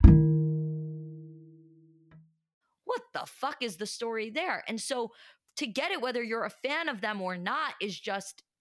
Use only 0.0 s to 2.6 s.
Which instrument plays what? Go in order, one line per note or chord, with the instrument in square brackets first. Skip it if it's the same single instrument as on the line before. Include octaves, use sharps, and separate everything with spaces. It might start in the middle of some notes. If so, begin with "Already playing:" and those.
[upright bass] D#3 E4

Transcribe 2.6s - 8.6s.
what the fuck is the story there? And so to get it, whether you're a fan of them or not, is just,